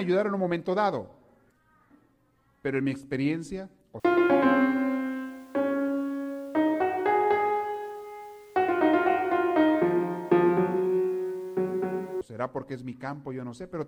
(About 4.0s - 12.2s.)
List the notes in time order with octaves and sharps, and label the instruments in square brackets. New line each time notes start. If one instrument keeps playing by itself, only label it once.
[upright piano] F4
F4
C#4
C4
C#4
D#4
F#4
G#4
G#4
F#4
F4
D#4
F4
F#4
F4
D#4
F3
F3
F#3
F#3
F#3